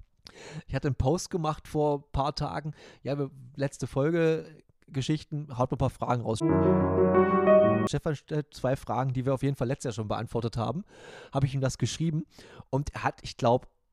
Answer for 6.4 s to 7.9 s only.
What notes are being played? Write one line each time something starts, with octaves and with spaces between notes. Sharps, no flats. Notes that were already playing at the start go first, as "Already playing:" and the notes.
Already playing: D#3 E4
F#2
F#3
F#2
F#3
G3 F#4
G3
G3 D#5
A2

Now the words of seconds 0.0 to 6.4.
Ich hatte einen Post gemacht vor ein paar Tagen. Ja, letzte Folge Geschichten, haut mal ein paar Fragen raus.